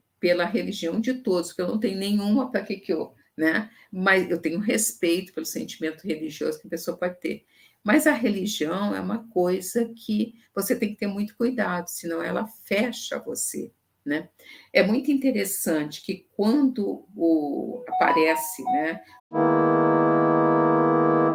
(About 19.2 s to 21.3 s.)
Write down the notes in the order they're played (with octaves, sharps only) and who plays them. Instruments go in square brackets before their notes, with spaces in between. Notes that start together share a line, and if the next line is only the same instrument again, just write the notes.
[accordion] D#3 G#3 A#3 B3 E4